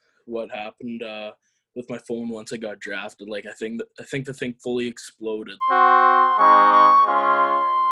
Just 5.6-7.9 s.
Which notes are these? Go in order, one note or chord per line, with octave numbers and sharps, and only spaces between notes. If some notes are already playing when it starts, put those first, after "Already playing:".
Already playing: C6
C4 F#4
G#3 C4 D#4 C#6
C#6
G#3 C#4 F4 C6